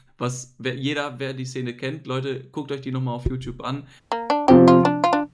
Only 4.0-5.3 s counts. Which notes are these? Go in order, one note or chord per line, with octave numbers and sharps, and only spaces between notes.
A#3
D4
C3 F3 C4 G4
F4
D4
F4
D4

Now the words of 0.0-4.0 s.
Was wer, jeder, wer die Szene kennt, Leute, guckt euch die nochmal auf YouTube an.